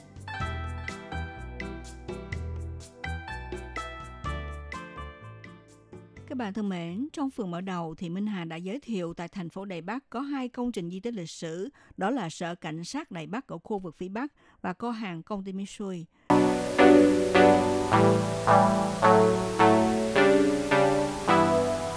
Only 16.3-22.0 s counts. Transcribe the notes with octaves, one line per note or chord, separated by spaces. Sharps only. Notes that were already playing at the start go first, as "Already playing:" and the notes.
Already playing: B2 F#3 B3 D4
G2 F#3 B3 D4
G2 F#3 B3 D4
A2 E3 G3
A2 E3 G3
A2 F#3 A3
A2 F#3 A3
C#3 G3 D4
C#3 G3 D4
G2 E3 B3 E4